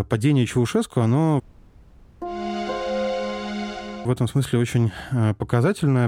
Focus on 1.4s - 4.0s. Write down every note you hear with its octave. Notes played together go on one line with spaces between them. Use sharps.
G#3 F4 F5 F#5
C5 D#5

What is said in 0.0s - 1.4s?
падении Чаушеску, оно